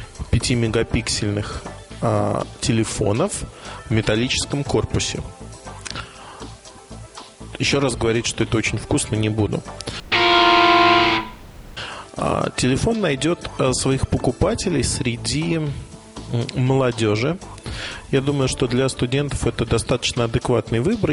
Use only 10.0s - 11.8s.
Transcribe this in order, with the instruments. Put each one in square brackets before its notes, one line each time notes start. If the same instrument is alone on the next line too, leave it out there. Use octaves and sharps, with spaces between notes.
[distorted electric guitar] A2 A#4 [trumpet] F4